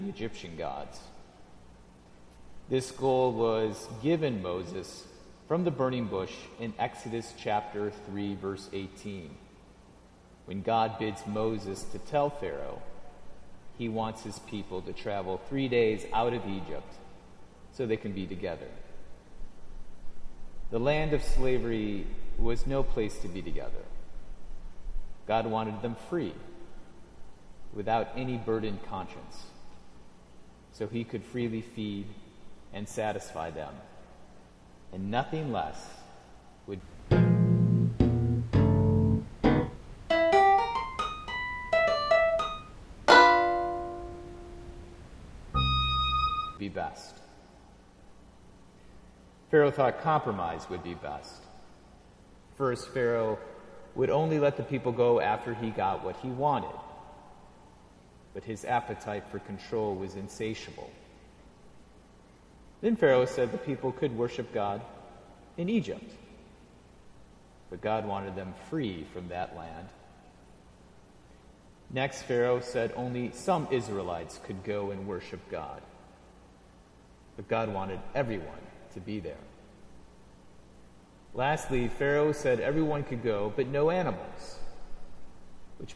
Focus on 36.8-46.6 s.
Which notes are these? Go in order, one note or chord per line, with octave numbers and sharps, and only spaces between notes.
A#2 E3 F3 G#3
E2 A#2 B3
A1 G2 C#3 A3
D#1 C#2 D#3 B3
E4
G4
A#4
C6
D#6
B5
E5
D5
E5
D#6
D4 F4 B4
C2 D#6